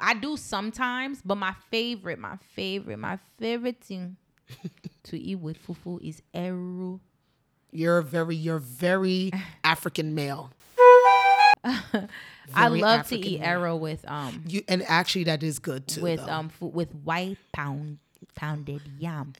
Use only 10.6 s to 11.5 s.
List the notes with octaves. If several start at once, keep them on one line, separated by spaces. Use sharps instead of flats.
B4
G5
G#5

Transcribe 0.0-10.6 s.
I do sometimes, but my favorite, my favorite, my favorite thing to eat with fufu is eru. You're very, you're very African male.